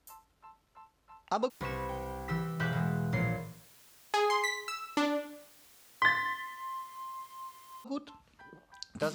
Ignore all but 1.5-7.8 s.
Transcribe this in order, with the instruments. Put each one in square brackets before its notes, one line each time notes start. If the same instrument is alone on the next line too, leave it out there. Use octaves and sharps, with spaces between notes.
[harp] C2 B4 C#6 E7
G5
E3 G4 E6 B6
E1 E5 D6 F#6 G6 B6
B2 E3 G#3
A#1 A#2 C#5 C7
[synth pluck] G#4
C6
B6
E6
D4
[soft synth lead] C6 [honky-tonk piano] A6 B6